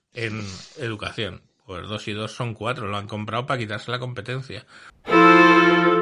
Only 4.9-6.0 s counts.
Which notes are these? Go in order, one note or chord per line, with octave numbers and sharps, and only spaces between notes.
F3 E4 A4 C5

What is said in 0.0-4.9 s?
En educación. Pues dos y dos son cuatro, lo han comprado para quitarse la competencia.